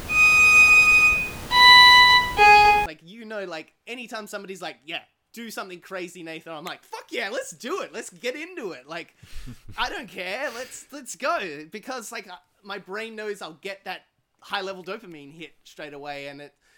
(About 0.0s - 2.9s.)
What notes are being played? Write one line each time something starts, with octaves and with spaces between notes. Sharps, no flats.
D#6
B5
G#4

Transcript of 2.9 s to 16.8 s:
Like you know, like anytime somebody's like, yeah, do something crazy, Nathan, I'm like, fuck yeah, let's do it. Let's get into it. Like I don't care. Let's let's go because like I- my brain knows I'll get that high level dopamine hit straight away, and it